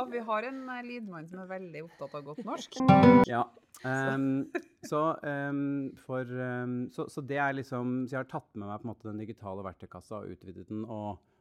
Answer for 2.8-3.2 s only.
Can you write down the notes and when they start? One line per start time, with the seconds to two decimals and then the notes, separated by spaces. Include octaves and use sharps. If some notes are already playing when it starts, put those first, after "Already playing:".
Already playing: C4
2.88 G3
3.03 B3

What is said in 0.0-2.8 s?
Vi har en eh, lydmann som er veldig opptatt av godt norsk.